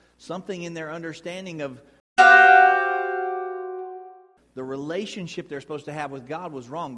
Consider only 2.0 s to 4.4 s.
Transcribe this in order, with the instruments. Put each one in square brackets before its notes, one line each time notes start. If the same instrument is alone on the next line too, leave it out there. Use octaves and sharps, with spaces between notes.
[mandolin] F#4 G4 C5 F5